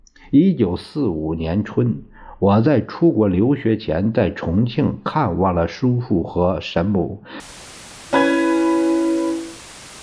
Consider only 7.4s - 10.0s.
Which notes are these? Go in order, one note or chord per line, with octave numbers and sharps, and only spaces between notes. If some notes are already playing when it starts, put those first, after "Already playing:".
C#4 E4 B4 G#6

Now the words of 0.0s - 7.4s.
一九四五年春，我在出国留学前，在重庆看望了叔父和沈母。